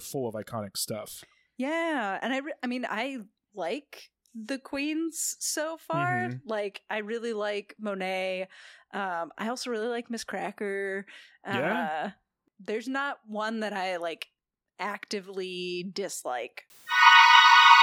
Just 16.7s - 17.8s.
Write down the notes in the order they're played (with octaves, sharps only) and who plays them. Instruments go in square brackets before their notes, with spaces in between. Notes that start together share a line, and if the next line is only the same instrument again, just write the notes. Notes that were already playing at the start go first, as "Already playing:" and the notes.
[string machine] A#5 B5 C#6 D#6 F#6 A#6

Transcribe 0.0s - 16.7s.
full of iconic stuff. Yeah, and I, re- I mean, I like the queens so far. Mhm. Like, I really like Monet. Um, I also really like Miz Cracker. Uh, Yeah. There's not one that I like actively dislike.